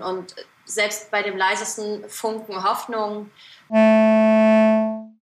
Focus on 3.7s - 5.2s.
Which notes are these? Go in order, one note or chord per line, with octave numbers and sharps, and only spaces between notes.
A3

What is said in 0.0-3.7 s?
Und selbst bei dem leisesten Funken Hoffnung